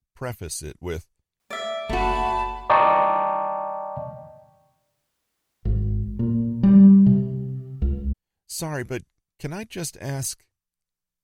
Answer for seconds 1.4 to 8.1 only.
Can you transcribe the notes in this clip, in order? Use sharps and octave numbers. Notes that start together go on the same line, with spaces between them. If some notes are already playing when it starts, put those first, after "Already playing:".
D5 E5
F#1 A3 F#4 A5 B5
D5 D#5 G5 A5 A#5 C#6
G#1
A#2
G3
C3
C#2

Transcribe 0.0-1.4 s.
preface it with,